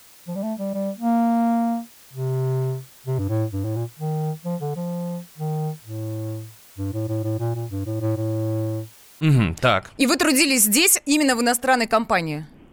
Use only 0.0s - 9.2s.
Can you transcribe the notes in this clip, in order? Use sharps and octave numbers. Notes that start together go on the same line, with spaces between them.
F3
G3
A3
G3
G3
A#3
C3
C3
G2
A2
G2
A2
A#2
D#3
F3
D3
F3
D#3
A2
G2
A2
A2
A2
A#2
A#2
G2
A2
A2
A2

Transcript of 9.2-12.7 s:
Мгм, так. И вы трудились здесь, именно в иностранной компании?